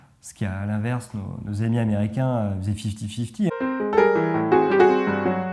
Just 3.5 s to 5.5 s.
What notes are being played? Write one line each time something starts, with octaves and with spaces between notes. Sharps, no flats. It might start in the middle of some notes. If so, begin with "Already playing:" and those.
Already playing: A#4 C5
C4
G#3
A4
G3 G#4 A#4
E3
A2
C4 F#4 G#4
G3 G4
F#4 G#4
C4
G2
F#3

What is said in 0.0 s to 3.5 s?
Ce qui, à l'inverse, nos, nos amis américains euh, faisaient 50-50.